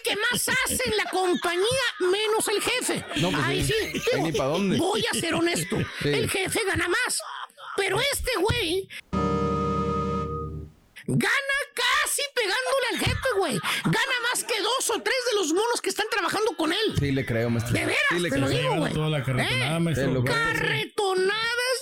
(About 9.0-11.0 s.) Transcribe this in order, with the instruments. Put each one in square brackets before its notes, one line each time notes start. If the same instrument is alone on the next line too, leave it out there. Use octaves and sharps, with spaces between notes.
[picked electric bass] D#2 A2 D3 [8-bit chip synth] F#3 G3 [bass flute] A#4 [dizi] D#6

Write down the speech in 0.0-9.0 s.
que más hace en la compañía, menos el jefe. No, pues Ahí sí. sí. Digo, ni pa' dónde. Voy a ser honesto. Sí. El jefe gana más. Pero este güey